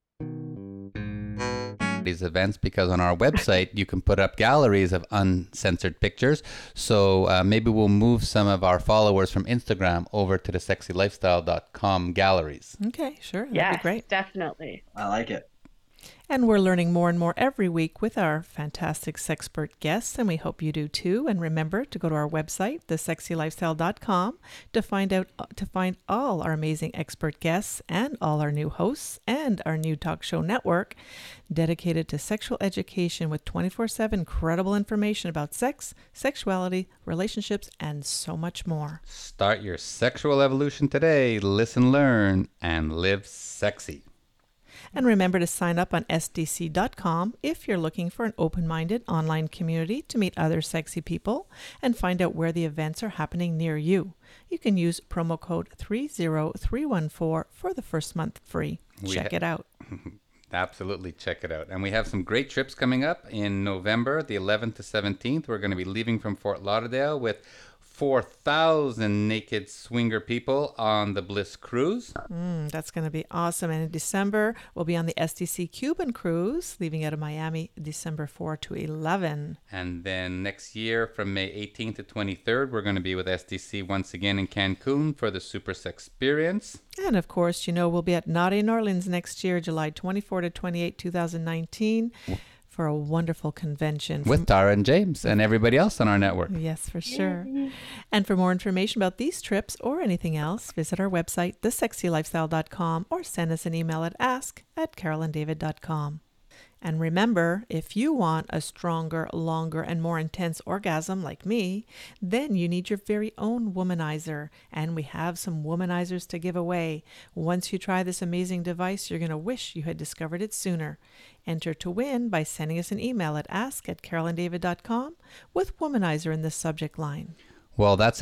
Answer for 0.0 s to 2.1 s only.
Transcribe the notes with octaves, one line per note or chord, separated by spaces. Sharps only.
B2 D#3
G2
A#1 G#2 G#3
B2
G#2 F#3 A3 C#4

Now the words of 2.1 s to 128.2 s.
these events because on our website you can put up galleries of uncensored pictures. So uh, maybe we'll move some of our followers from Instagram over to the sexylifestyle.com galleries. Okay, sure. Yeah, great. Definitely. I like it. And we're learning more and more every week with our fantastic sexpert guests, and we hope you do too. And remember to go to our website, thesexylifestyle.com, to find out uh, to find all our amazing expert guests and all our new hosts and our new talk show network dedicated to sexual education with 24/7 credible information about sex, sexuality, relationships, and so much more. Start your sexual evolution today. Listen, learn, and live sexy. And remember to sign up on SDC.com if you're looking for an open minded online community to meet other sexy people and find out where the events are happening near you. You can use promo code 30314 for the first month free. We Check ha- it out. Absolutely, check it out. And we have some great trips coming up in November, the 11th to 17th. We're going to be leaving from Fort Lauderdale with 4,000 naked swinger people on the Bliss cruise. Mm, that's going to be awesome. And in December, we'll be on the SDC Cuban cruise, leaving out of Miami December 4 to 11. And then next year, from May 18th to 23rd, we're going to be with SDC once again in Cancun for the Super Sex Experience. And of course, you know, we'll be at Naughty in N'Awlins next year, July 24 to 28, 2019 for a wonderful convention. With Taara and James and everybody else on our network. Yes, for sure. And for more information about these trips or anything else, visit our website, thesexylifestyle.com, or send us an email at ask at carolanddavid.com. And remember, if you want a stronger, longer, and more intense orgasm like me, then you need your very own womanizer. And we have some womanizers to give away. Once you try this amazing device, you're going to wish you had discovered it sooner. Enter to win by sending us an email at ask at carolanddavid.com with womanizer in the subject line. Well, that's